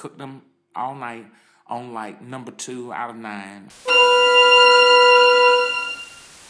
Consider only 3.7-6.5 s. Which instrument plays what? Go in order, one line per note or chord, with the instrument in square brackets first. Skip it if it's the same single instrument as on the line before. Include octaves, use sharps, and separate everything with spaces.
[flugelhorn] B4 [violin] F6